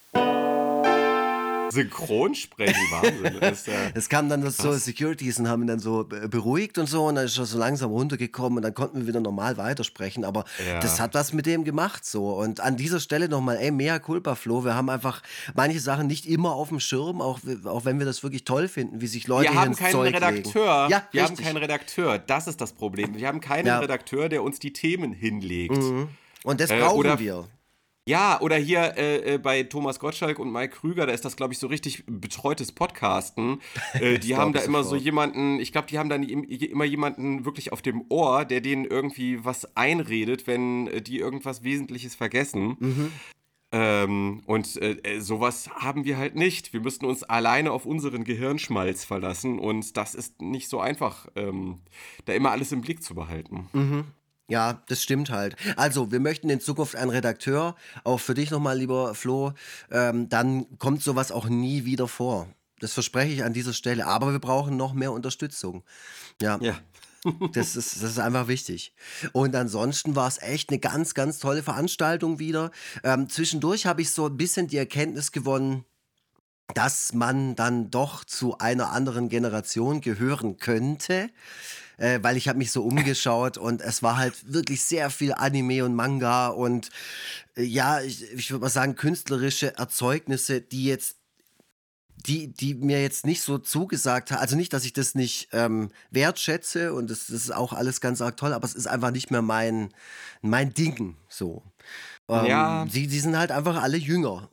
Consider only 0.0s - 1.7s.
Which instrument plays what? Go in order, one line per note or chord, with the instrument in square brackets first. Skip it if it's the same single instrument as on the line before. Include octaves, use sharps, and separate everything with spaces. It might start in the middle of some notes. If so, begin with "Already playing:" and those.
[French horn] D3 [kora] B3 D#5
[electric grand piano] F4 A4 G5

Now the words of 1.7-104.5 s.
synchron sprechen, Wahnsinn. Es kamen dann so Securities und haben ihn dann so beruhigt und so und dann ist er so langsam runtergekommen und dann konnten wir wieder normal weitersprechen. Aber ja. das hat was mit dem gemacht so. Und an dieser Stelle nochmal, ey, mehr Culpa, Flo. Wir haben einfach manche Sachen nicht immer auf dem Schirm, auch, auch wenn wir das wirklich toll finden, wie sich Leute Wir haben keinen Zeug Redakteur. Legen. Ja, wir richtig. haben keinen Redakteur. Das ist das Problem. Wir haben keinen ja. Redakteur, der uns die Themen hinlegt. Mhm. Und das äh, brauchen äh, wir. Ja, oder hier äh, äh, bei Thomas Gottschalk und Mike Krüger, da ist das, glaube ich, so richtig betreutes Podcasten. Äh, die haben da immer sofort. so jemanden, ich glaube, die haben dann immer jemanden wirklich auf dem Ohr, der denen irgendwie was einredet, wenn äh, die irgendwas Wesentliches vergessen. Mhm. Ähm, und äh, sowas haben wir halt nicht. Wir müssten uns alleine auf unseren Gehirnschmalz verlassen und das ist nicht so einfach, ähm, da immer alles im Blick zu behalten. Mhm. Ja, das stimmt halt. Also, wir möchten in Zukunft einen Redakteur, auch für dich nochmal, lieber Flo, ähm, dann kommt sowas auch nie wieder vor. Das verspreche ich an dieser Stelle. Aber wir brauchen noch mehr Unterstützung. Ja. ja. das, ist, das ist einfach wichtig. Und ansonsten war es echt eine ganz, ganz tolle Veranstaltung wieder. Ähm, zwischendurch habe ich so ein bisschen die Erkenntnis gewonnen, dass man dann doch zu einer anderen Generation gehören könnte äh, weil ich habe mich so umgeschaut und es war halt wirklich sehr viel Anime und Manga und äh, ja, ich, ich würde mal sagen, künstlerische Erzeugnisse, die jetzt die, die mir jetzt nicht so zugesagt hat, also nicht, dass ich das nicht ähm, wertschätze und das, das ist auch alles ganz arg toll, aber es ist einfach nicht mehr mein, mein Ding so. Ähm, Ja. Sie, sie sind halt einfach alle jünger.